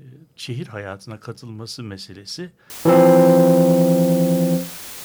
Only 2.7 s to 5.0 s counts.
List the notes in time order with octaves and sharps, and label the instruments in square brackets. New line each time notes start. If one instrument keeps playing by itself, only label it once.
[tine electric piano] E3 F3 C4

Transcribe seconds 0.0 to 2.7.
şehir hayatına katılması meselesi